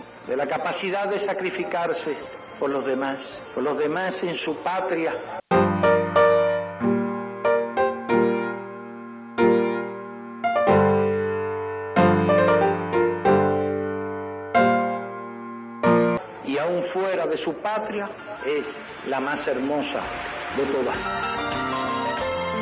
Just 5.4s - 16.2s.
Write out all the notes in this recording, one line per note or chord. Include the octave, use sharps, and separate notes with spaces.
G2 F3 G4 C5
A#4 D5
A#4 D5
A#2 G3
A#4 D5
G4 C5
A#2 G3 F4 A#4
A#2 G3 F4 A#4
F5
D5
G2 D3 G3 G4 C5
G2 D3 F3 C5 F5
D5
C5
A#4 D5
G4
F4 A#4
G2 D3 G3 G4 C5
A#2 G3 C5 F5
A#2 F3 A#4 D5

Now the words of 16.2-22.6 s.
y aún fuera de su patria, es la más hermosa de todas.